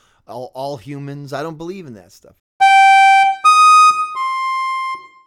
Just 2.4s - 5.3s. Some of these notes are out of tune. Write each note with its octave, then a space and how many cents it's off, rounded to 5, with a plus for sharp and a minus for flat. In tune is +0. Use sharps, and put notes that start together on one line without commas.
G5 -10
D#6 +5
C6 +10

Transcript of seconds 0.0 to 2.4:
all, all humans. I don't believe in that stuff.